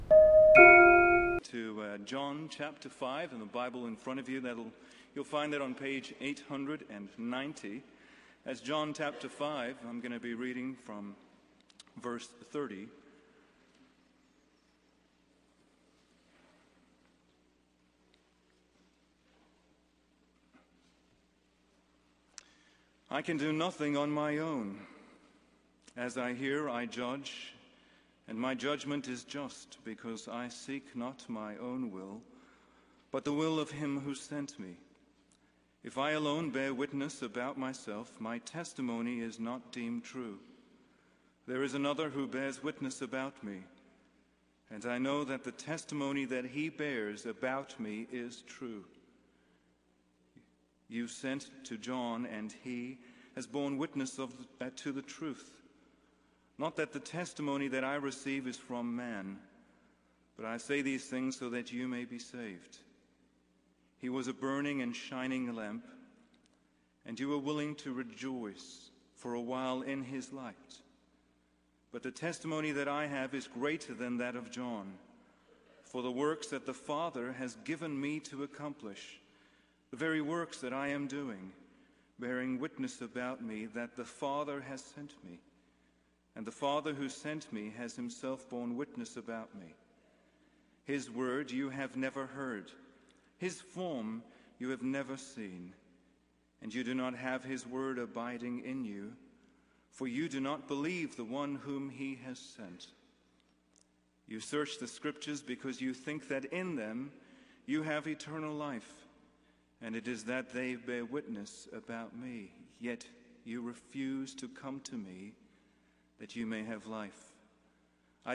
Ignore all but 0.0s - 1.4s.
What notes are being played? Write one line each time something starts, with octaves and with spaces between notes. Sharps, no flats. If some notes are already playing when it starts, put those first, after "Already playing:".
D#5
F4 G4 F5 F6 C#7 D#7